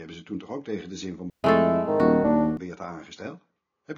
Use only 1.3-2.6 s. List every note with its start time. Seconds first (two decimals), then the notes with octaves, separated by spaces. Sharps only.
1.44 F2 G#3 A3 E4 A4
1.87 G#2 D#3
2.00 D#1 F#4
2.24 D#2 D4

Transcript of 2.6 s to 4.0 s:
Beerta aangesteld? Heb